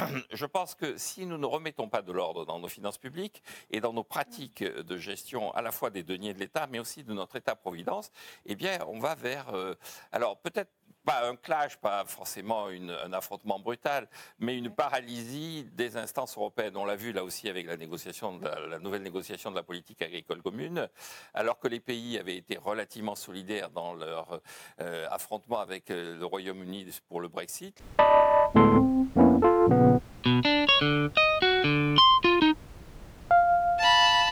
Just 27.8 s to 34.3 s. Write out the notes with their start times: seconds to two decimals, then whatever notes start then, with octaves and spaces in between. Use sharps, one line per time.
27.99 D5 D#5 A5 B5
28.55 D2 A2 G#3 B3 A4 C6
28.77 C4
29.16 F2 A#3 B3 C#4 E4
29.42 F4 A4
29.67 A#1 A#2 C#3 B3
30.26 B2
30.45 D4
30.69 C#5
30.81 D3
31.17 D#5
31.42 F#4
31.64 D3
31.98 C6
32.24 F4
32.42 D#4
33.31 F5
33.79 A5 B5